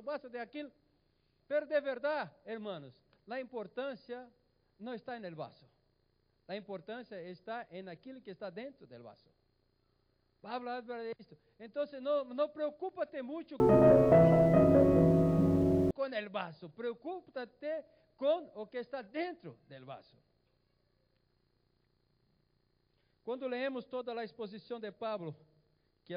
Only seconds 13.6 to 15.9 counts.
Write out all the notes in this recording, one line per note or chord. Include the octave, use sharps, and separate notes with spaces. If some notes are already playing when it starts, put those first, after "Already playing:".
Already playing: C3 F#4 A4
C#2 D#5
D#5
C#5
E3 E5
E5
F#2 D#5
C#5
E3
F#2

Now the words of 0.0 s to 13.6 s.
vasos de aquilo. Pero de verdade, hermanos, a importância não está no vaso. A importância está em aquilo que está dentro do vaso. Pablo habla de esto. Entonces no, no preocúpate mucho